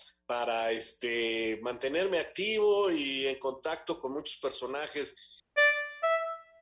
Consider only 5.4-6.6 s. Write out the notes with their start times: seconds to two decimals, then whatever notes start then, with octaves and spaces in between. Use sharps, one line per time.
5.57 D5
6.03 E5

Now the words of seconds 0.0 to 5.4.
para este, mantenerme activo y en contacto con muchos personajes